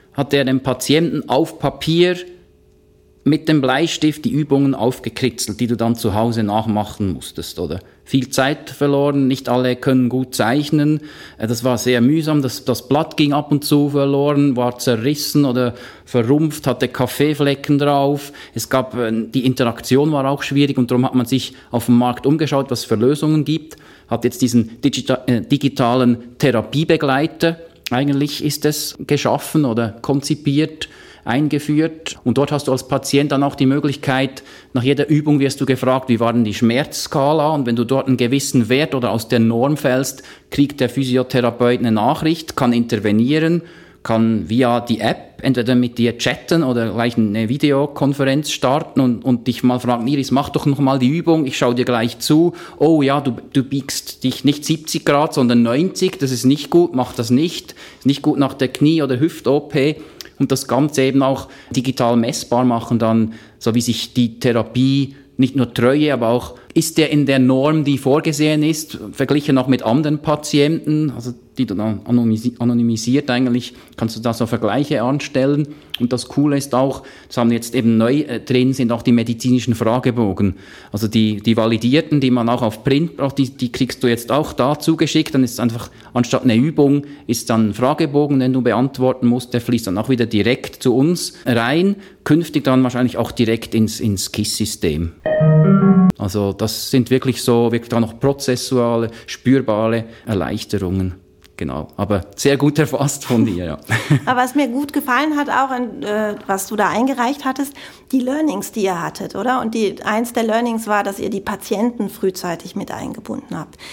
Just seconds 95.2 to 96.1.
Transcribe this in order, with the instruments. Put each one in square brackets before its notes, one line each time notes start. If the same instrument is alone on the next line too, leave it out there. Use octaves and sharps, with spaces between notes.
[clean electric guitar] D#5
D#3
G3
F#3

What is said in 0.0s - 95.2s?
hat er dem Patienten auf Papier mit dem Bleistift die Übungen aufgekritzelt, die du dann zu Hause nachmachen musstest, oder? Viel Zeit verloren, nicht alle können gut zeichnen. Äh, das war sehr mühsam, das, das Blatt ging ab und zu verloren, war zerrissen oder verrumpft, hatte Kaffeeflecken drauf. Es gab, äh, die Interaktion war auch schwierig und darum hat man sich auf dem Markt umgeschaut, was es für Lösungen gibt, hat jetzt diesen digital, äh, digitalen Therapiebegleiter, eigentlich ist es geschaffen oder konzipiert, eingeführt. Und dort hast du als Patient dann auch die Möglichkeit, nach jeder Übung wirst du gefragt, wie war denn die Schmerzskala? Und wenn du dort einen gewissen Wert oder aus der Norm fällst, kriegt der Physiotherapeut eine Nachricht, kann intervenieren, kann via die App entweder mit dir chatten oder gleich eine Videokonferenz starten und, und dich mal fragen, Iris, mach doch noch mal die Übung, ich schaue dir gleich zu. Oh ja, du, du biegst dich nicht 70 Grad, sondern 90, das ist nicht gut, mach das nicht. Ist nicht gut nach der Knie- oder Hüft-OP und das Ganze eben auch digital messbar machen, dann so wie sich die Therapie nicht nur Treue, aber auch ist der in der Norm, die vorgesehen ist, verglichen auch mit anderen Patienten, also die dann anonymisiert eigentlich, kannst du da so Vergleiche anstellen. Und das Coole ist auch, das haben jetzt eben neu äh, drin, sind auch die medizinischen Fragebogen. Also die, die validierten, die man auch auf Print braucht, die, die kriegst du jetzt auch da zugeschickt. Dann ist es einfach, anstatt eine Übung, ist dann ein Fragebogen, den du beantworten musst, der fließt dann auch wieder direkt zu uns rein. Künftig dann wahrscheinlich auch direkt ins, ins KISS-System.